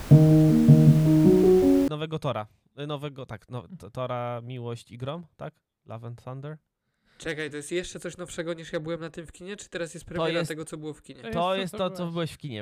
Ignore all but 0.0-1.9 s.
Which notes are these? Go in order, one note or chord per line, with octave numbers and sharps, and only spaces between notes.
D#3
D#4
A#3
D#3
D#3
D#4
F#3
F#4
C#4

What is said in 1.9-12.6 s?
nowego Tora. Y, Nowego, tak, no, to- Tora Miłość i Grom, tak? Love and Thunder. Czekaj, to jest jeszcze coś nowszego niż ja byłem na tym w kinie, czy teraz jest premiera jest- tego, co było w kinie? To To jest to, to, co byłeś. w kinie